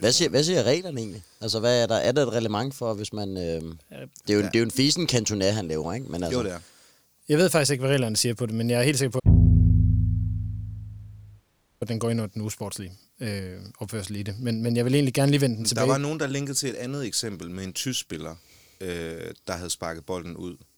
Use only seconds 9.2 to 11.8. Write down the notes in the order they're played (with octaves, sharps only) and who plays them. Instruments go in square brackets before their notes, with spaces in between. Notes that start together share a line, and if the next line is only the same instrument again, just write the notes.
[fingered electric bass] G#1 E2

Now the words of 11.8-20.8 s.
at den går ind under den usportslige øh, opførsel i det. Men, men jeg vil egentlig gerne lige vende den Der tilbage. var nogen, der linkede til et andet eksempel med en tysk spiller, øh, der havde sparket bolden ud